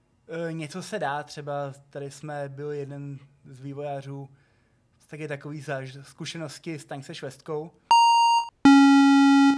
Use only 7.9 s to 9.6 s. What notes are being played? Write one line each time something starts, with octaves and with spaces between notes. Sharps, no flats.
A#5
C#4